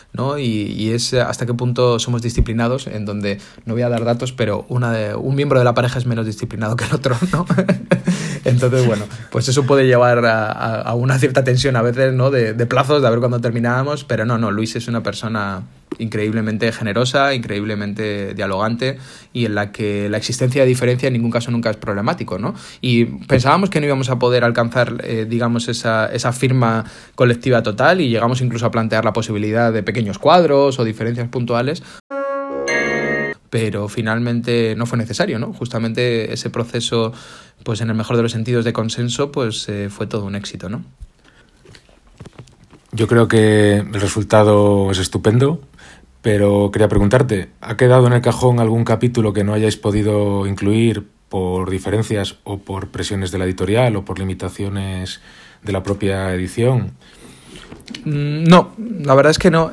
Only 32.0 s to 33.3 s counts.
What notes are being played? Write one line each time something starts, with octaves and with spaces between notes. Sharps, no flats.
C#4
C#2
D2 A#3 C#5 D#5 C7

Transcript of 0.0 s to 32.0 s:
¿no? Y, y, es hasta qué punto somos disciplinados, en donde no voy a dar datos, pero una de, un miembro de la pareja es menos disciplinado que el otro, ¿no? Entonces, bueno, pues eso puede llevar a, a, a una cierta tensión a veces, ¿no? De, de plazos, de a ver cuándo terminábamos, pero no, no, Luis es una persona increíblemente generosa, increíblemente dialogante y en la que la existencia de diferencia en ningún caso nunca es problemático, ¿no? Y pensábamos que no íbamos a poder alcanzar, eh, digamos, esa, esa firma colectiva total y llegamos incluso a plantear la posibilidad de pequeños cuadros o diferencias puntuales,